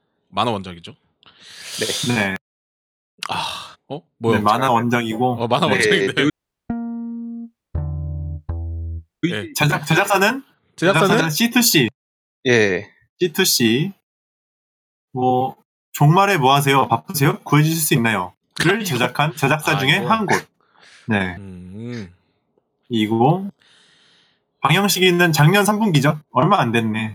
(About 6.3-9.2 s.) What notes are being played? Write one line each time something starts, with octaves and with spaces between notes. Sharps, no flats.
A#3
E2 D3
E2